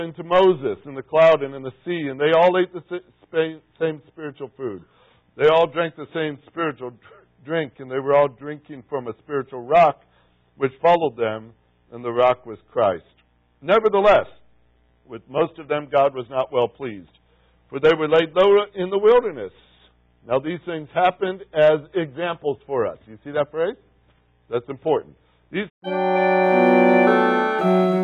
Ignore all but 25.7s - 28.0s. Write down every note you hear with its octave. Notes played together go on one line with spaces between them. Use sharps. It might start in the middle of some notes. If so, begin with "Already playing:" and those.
F#3 D4 G5
D5
B3 F4
A3
F#3 E5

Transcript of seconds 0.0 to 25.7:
into Moses in the cloud and in the sea, and they all ate the same spiritual food. They all drank the same spiritual drink, and they were all drinking from a spiritual rock which followed them, and the rock was Christ. Nevertheless, with most of them God was not well pleased, for they were laid low in the wilderness. Now these things happened as examples for us. You see that phrase? That's important. These